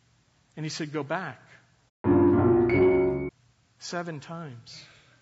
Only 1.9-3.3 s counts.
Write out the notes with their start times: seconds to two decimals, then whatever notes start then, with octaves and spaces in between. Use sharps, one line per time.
2.04 G2 A#2 C#3
2.33 B1 A#2
2.69 C#2 F#3 C#7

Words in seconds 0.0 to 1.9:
And he said, Go back